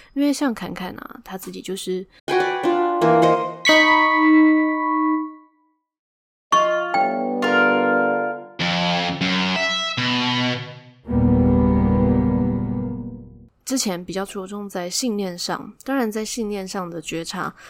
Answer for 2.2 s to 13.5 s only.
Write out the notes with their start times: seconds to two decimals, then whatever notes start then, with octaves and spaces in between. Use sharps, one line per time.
2.28 F#4 B4 G5 G#5
2.40 D5
2.63 D4 F4
3.01 E3 A#3
3.22 A#4 C5 D#5
3.65 D#4 B5 C#6 B6
6.52 F4 D#5 C#6
6.94 A2 G3 B3 D4 G5
7.42 D3 F4 A#4
8.60 F2
9.21 F#2
9.56 E5
9.98 B2
11.07 F#1 D#2 A#2 G3 A#3 B3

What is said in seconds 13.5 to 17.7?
之前比较着重在信念上，当然在信念上的觉察